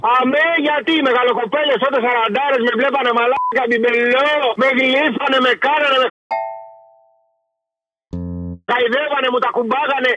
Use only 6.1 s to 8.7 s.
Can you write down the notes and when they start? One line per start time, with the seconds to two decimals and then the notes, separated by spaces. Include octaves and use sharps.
6.31 E5 G5 A5
8.13 F2